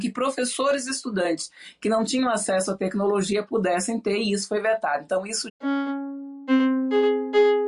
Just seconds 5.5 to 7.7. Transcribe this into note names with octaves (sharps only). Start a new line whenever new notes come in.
C#4
C4
G#4
G#4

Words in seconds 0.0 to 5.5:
que professores e estudantes que não tinham acesso à tecnologia pudessem ter, e isso foi vetado. Então, isso